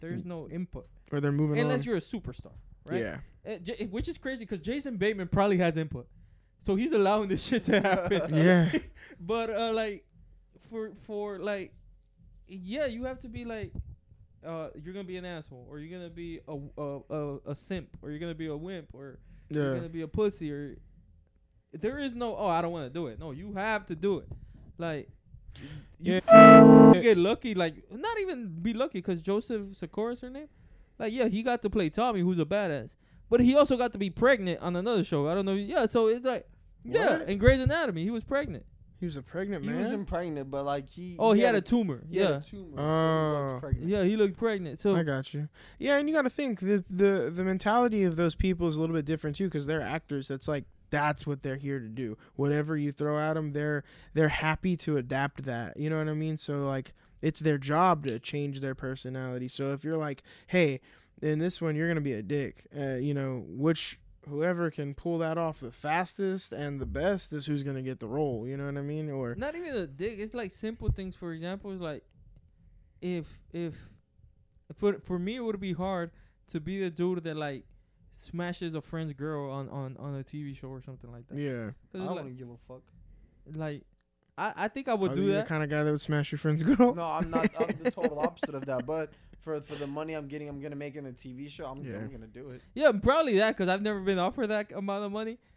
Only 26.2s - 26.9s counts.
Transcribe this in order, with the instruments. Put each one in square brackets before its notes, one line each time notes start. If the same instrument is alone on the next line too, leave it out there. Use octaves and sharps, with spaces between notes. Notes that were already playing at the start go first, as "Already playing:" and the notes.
[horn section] D#3 A3 C4 E5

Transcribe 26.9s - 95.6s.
can get lucky, like not even be lucky because Joseph Sikora her name. Like yeah, he got to play Tommy, who's a badass, but he also got to be pregnant on another show. I don't know. Yeah, so it's like yeah, What? in Grey's Anatomy, he was pregnant. He was a pregnant man. He man. was impregnant, but like he. Oh, he, had, a tumor. He had Yeah, a tumor. so he Oh. pregnant. yeah, he looked pregnant. So I got you. Yeah, and you got to think the the the mentality of those people is a little bit different too, because they're actors. That's like that's what they're here to do. Whatever you throw at them, they're they're happy to adapt that. You know what I mean? So like it's their job to change their personality. So if you're like, hey, in this one you're gonna be a dick, uh, you know, which whoever can pull that off the fastest and the best is who's gonna get the role. You know what I mean? Or not even a dick. It's like simple things. For example, it's like if if for for me it would be hard to be the dude that like smashes a friend's girl on on on a TV show or something like that. yeah, 'Cause I it's wouldn't like, give a fuck. like I I think I would Are do you that. the kind of guy that would smash your friend's girl. No, I'm not. I'm the total opposite of that. But for for the money I'm getting, I'm gonna make in the TV show. I'm, Yeah. I'm gonna do it. yeah, probably that because I've never been offered that amount of money.